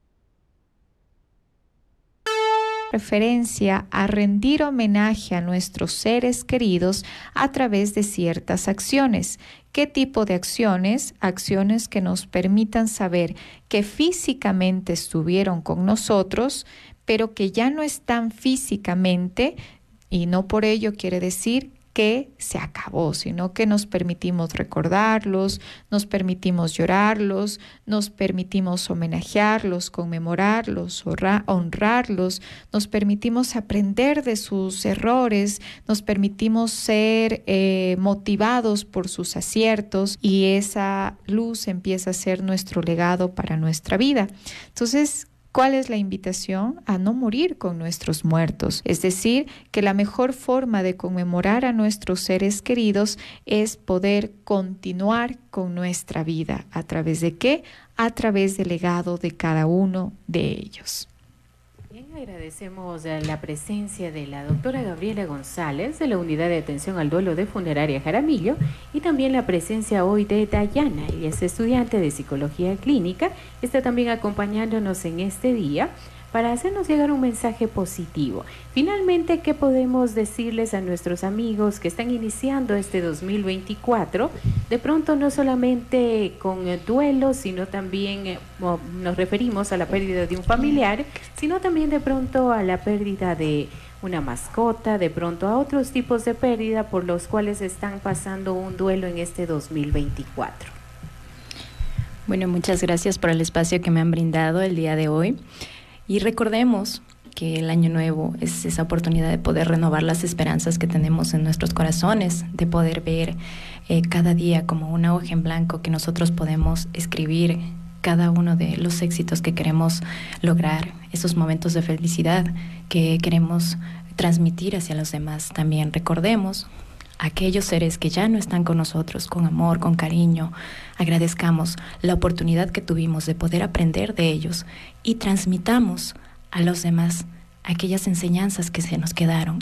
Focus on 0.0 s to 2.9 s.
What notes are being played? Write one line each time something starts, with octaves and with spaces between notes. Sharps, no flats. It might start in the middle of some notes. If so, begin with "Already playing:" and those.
A4